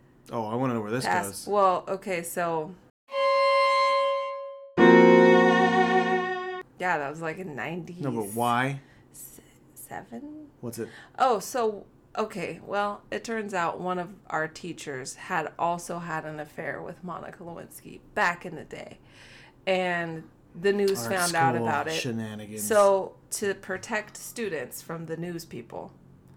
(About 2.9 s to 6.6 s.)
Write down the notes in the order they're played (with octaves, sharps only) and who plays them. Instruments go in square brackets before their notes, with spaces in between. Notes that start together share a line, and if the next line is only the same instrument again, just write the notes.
[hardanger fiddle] C#5 C6
[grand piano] F3 A#3 C4 [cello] F#4